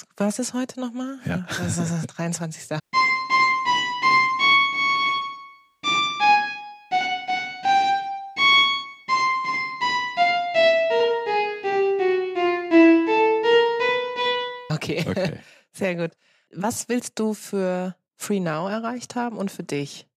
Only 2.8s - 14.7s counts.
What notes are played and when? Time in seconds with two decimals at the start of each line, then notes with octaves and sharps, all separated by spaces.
2.94 C6
3.30 C6
3.66 B5
4.02 C6
4.39 C#6
4.75 C#6
5.84 D6
6.20 G#5
6.92 F#5
7.28 F#5
7.64 G5
8.38 C#6
9.09 C6
9.45 C6
9.81 B5
10.17 F5
10.55 E5
10.90 A#4
11.27 G#4
11.63 G4
11.99 F#4
12.36 F4
12.71 E4
13.07 A4
13.44 A#4
13.80 B4
14.17 B4